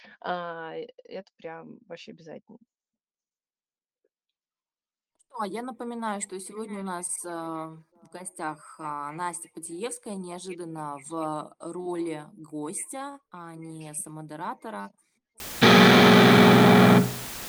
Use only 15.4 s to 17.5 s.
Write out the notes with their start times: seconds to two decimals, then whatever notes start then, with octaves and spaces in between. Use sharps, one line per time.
15.63 B2 F#3 G#3 A#3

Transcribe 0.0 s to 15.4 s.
э, это прям вообще обязательно. Ну, а я напоминаю, что сегодня у нас э, в гостях а, Настя Потиевская, неожиданно в роли гостя, а не самодератора.